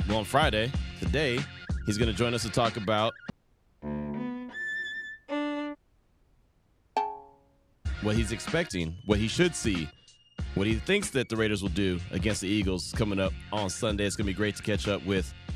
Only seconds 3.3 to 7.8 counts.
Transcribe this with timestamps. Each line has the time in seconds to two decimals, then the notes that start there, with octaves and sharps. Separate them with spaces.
3.81 D2
4.17 B3
4.52 A6
5.28 D4
6.97 C#3 G5 A5